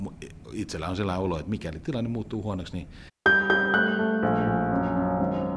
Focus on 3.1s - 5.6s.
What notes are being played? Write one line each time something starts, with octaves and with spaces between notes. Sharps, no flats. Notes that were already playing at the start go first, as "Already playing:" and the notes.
G3 G6
G3 G6
A3 F#6
A3
A#1
A#1
F#2
F#2
G#1